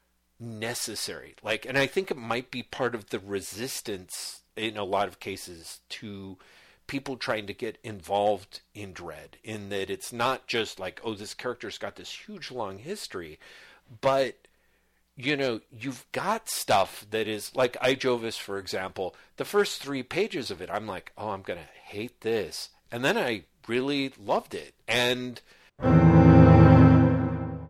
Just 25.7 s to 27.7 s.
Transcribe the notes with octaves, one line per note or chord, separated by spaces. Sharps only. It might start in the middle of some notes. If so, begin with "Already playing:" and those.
E2 A2 D#3 E3 C4